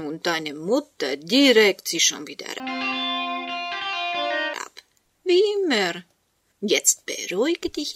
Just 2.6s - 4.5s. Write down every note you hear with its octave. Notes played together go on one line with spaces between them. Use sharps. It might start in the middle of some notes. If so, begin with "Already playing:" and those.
Already playing: C4
F4
G4
F4
F4
G4
G4
F4
D4 F4
D#4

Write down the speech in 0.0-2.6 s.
und deine Mutter, die regt sie schon wieder